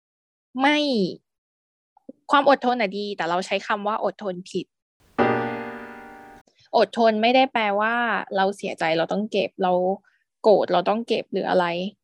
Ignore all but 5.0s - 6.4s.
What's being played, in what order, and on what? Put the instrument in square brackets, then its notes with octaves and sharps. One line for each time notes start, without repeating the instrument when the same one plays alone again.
[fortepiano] B2 A#3 D4 G4 G#4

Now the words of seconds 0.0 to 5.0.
ไม่ความอดทนอะดี แต่เราใช้คำว่าอดทนผิด